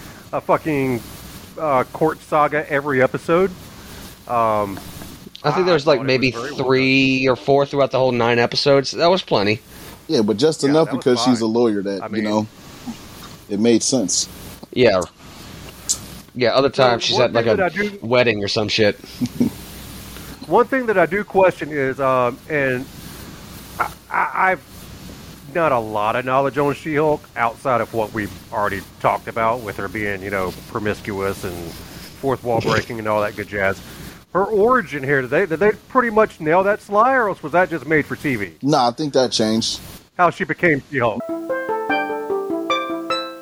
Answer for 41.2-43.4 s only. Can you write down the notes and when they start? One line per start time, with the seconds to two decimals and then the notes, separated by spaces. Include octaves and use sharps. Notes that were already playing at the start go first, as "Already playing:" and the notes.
Already playing: E5
41.29 E4
41.50 C5
41.69 A4
41.89 D4 G5
42.09 A4
42.30 G4
42.50 E4
42.70 C5 D6
42.90 E4
43.10 C5 E6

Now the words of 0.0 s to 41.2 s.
a fucking uh, court saga every episode. Um, I think I there was like maybe was very well three or four throughout the whole nine episodes. That was plenty. Yeah, but just Yeah, enough that was because she's a lawyer that I you know it made sense. Yeah. Yeah, other times she's one at like a do- wedding or some shit. One thing that I do question is, um, and I, I, I've not a lot of knowledge on She-Hulk outside of what we've already talked about with her being, you know, promiscuous and fourth wall breaking and all that good jazz. Her origin here, did they did they pretty much nail that sly, or else was that just made for TV? Nah, I think that changed. How she became She-Hulk?